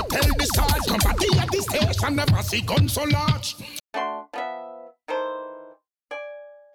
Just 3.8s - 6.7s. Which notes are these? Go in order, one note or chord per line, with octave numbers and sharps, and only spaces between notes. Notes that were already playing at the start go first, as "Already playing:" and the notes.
A3 D4 F#4 C6
F3 B3 E5
D#3 E3 A4 C5
D5 G#5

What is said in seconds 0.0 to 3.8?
tell the sarge. Somebody at the station never see gun so large.